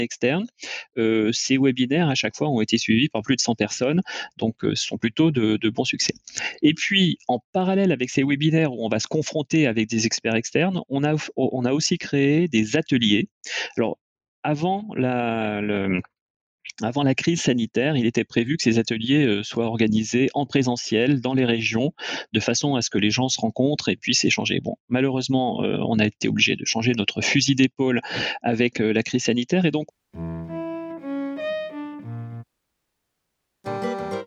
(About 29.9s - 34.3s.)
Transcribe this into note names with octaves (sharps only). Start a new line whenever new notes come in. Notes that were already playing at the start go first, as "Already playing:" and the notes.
E2
E4
C#4
D#5
D4
A#2
A#2 D3 G3
A#3 B4
E2 A#3
E4 A#4 C5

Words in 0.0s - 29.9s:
externes. Euh, ces webinaires, à chaque fois, ont été suivis par plus de 100 personnes, donc ce sont plutôt de, de, bons succès. Et puis, en parallèle avec ces webinaires où on va se confronter avec des experts externes, on a, on a aussi créé des ateliers. Alors, avant la, le, avant la crise sanitaire, il était prévu que ces ateliers euh, soient organisés en présentiel dans les régions, de façon à ce que les gens se rencontrent et puissent échanger. Bon, malheureusement, euh, on a été obligé de changer notre fusil d'épaule avec euh, la crise sanitaire, et donc